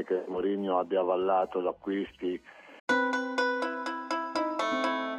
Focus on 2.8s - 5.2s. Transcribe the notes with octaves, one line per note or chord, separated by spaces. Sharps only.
C4 B4
B4
B4
E4
E4
E4
D#4 E4
A3
C4
E4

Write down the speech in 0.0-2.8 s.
che Mourinho abbia avallato gli acquisti